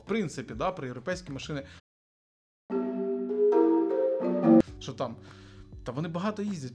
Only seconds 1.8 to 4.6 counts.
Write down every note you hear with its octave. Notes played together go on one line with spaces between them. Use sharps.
G3 B3 G4
G#4
E4 G4 A#4 F5 A#5
A4 C5
F#3 B3 F4 D5
E3 A#3 E4 C5 F5 G5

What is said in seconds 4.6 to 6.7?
що там. Та вони багато їздять.